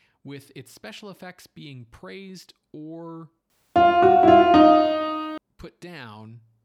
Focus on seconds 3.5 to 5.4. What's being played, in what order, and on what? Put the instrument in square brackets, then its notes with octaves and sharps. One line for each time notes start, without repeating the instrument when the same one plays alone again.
[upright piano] F4
F#4
E4
F4
D#4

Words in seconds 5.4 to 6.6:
put down,